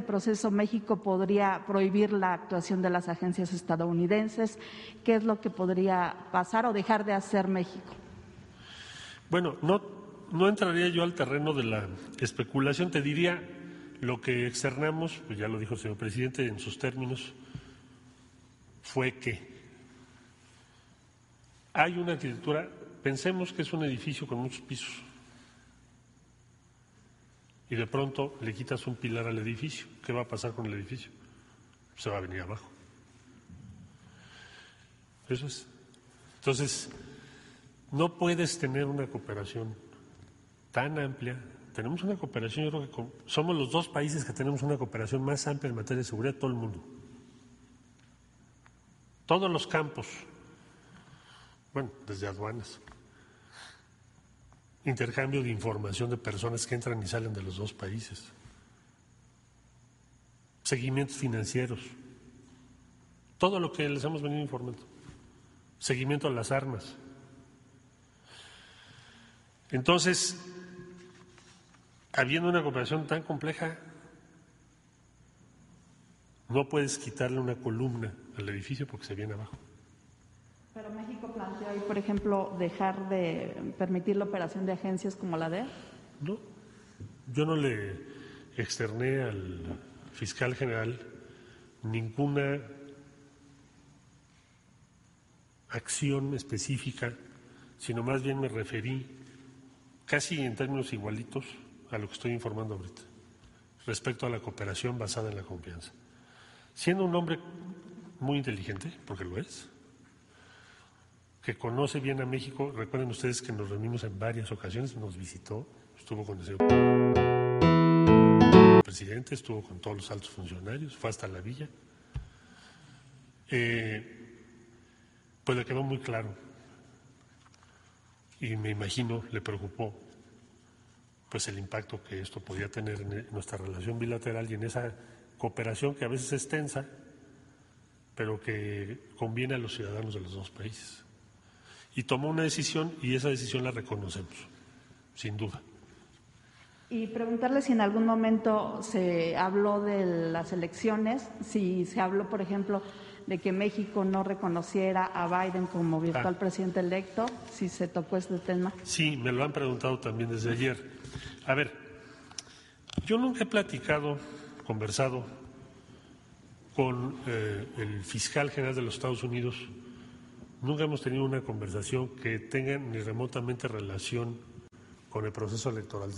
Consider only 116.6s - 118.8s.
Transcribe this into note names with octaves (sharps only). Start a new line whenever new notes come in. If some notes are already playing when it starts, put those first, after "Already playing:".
Already playing: G#3 B3
B2
B2
E3
A2
B3
A2 F#3 A3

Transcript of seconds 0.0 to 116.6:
proceso, México podría prohibir la actuación de las agencias estadounidenses. ¿Qué es lo que podría pasar o dejar de hacer México? Bueno, no, no entraría yo al terreno de la especulación, te diría lo que externamos, pues ya lo dijo el señor presidente en sus términos, fue que hay una arquitectura Pensemos que es un edificio con muchos pisos y de pronto le quitas un pilar al edificio. ¿Qué va a pasar con el edificio? Se va a venir abajo. Eso es. Entonces, no puedes tener una cooperación tan amplia. Tenemos una cooperación, yo creo que somos los dos países que tenemos una cooperación más amplia en materia de seguridad de todo el mundo. Todos los campos, bueno, desde aduanas, intercambio de información de personas que entran y salen de los dos países, seguimientos financieros, todo lo que les hemos venido informando, seguimiento a las armas. Entonces, habiendo una cooperación tan compleja, no puedes quitarle una columna al edificio porque se viene abajo. Pero México planteó ahí, por ejemplo, dejar de permitir la operación de agencias como la de. No, yo no le externé al fiscal general ninguna acción específica, sino más bien me referí casi en términos igualitos a lo que estoy informando ahorita, respecto a la cooperación basada en la confianza. Siendo un hombre muy inteligente, porque lo es, que conoce bien a México. Recuerden ustedes que nos reunimos en varias ocasiones, nos visitó, estuvo con el señor